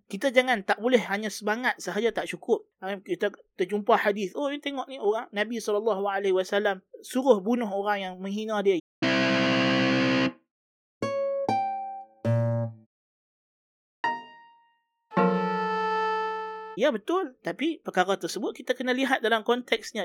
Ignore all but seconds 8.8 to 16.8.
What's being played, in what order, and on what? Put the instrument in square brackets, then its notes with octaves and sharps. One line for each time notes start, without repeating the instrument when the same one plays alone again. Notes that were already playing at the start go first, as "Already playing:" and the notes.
[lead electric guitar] C4 E4
[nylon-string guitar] C#5
G5
A#2
[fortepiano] A#5
[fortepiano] F3 [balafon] F#3 A#4 [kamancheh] A4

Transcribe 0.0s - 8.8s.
Kita jangan tak boleh hanya semangat sahaja tak cukup. Kita terjumpa hadis, oh ini tengok ni orang Nabi SAW suruh bunuh orang yang menghina dia.